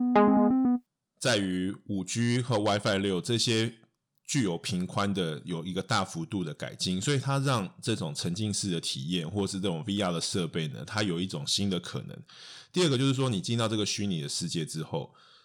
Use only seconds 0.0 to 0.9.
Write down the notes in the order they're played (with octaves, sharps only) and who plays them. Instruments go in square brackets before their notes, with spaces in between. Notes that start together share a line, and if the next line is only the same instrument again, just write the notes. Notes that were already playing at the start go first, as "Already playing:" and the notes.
Already playing: [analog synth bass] B3
[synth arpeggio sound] G#3
[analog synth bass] C4
B3
C4
B3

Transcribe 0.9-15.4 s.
在于五 G 和 WiFi 六这些 具有平宽的有一个大幅度的改进，所以它让这种沉浸式的体验或是这种 VR 的设备呢，它有一种新的可能。第二个就是说，你进到这个虚拟的世界之后。